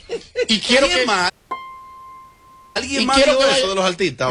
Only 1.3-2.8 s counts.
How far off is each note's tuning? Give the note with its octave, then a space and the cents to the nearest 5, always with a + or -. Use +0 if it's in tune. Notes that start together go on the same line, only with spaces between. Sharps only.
C6 +5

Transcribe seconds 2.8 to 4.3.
¿Alguien y más quiero dijo eso de los artistas?